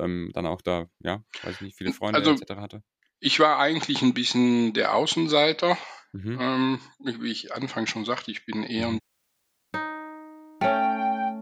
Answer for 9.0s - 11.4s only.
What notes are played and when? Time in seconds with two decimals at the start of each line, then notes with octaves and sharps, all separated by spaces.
9.74 D#4
10.61 A3 C#4 G5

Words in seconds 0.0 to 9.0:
ähm, dann auch da, ja, weiß ich nicht, viele Freunde also, etc. hatte? Ich war eigentlich ein bisschen der Außenseiter. Mhm. Ähm, wie ich anfangs schon sagte, ich bin eher ein mhm.